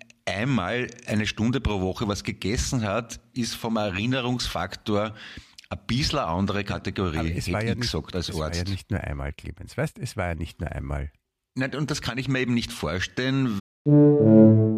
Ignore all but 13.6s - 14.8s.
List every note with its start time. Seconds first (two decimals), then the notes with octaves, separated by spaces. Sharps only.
13.86 D3
14.19 A2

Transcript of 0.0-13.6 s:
einmal eine Stunde pro Woche was gegessen hat, ist vom Erinnerungsfaktor ein bisschen eine andere Kategorie, Aber es hätte war ja ich nicht, gesagt als es war ja Arzt. nicht nur einmal, Clemens, weißt, es war ja nicht nur einmal. Nein, und das kann ich mir eben nicht vorstellen,